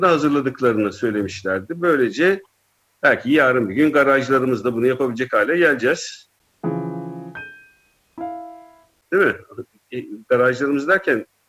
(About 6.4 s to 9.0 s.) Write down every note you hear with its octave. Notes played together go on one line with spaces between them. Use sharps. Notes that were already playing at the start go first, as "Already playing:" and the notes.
C#3 E3 F3
G6 D#7
E4 F5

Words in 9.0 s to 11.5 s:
Değil mi? E, garajlarımız derken